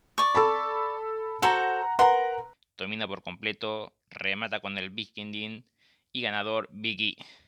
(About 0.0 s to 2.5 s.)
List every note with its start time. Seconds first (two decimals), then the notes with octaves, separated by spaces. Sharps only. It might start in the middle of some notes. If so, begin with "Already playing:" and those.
0.18 D5 C#6
0.35 A4 A5 B5
1.42 F#4 A4 C5 F#5 A#5
1.99 A#4 B4 F#5 A#5 C6